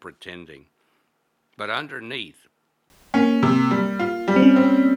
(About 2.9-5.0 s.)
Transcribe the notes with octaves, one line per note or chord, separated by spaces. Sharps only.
A#3 C#4
C3
G3
F4
G3
C4
C#4
C4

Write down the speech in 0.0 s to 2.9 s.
pretending, but underneath